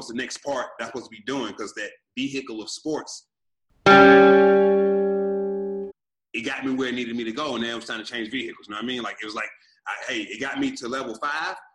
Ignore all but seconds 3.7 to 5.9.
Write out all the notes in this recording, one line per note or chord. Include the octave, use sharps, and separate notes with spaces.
G3 C#4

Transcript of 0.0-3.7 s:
was the next part that I was supposed to be doing, because that vehicle of sports,